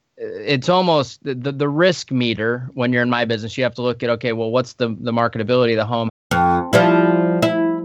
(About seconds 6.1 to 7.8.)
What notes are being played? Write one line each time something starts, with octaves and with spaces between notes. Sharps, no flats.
F2
F3 G3 E4
E4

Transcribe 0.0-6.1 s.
It's almost the, the, the risk meter when you're in my business. You have to look at okay, well, what's the the marketability of the home?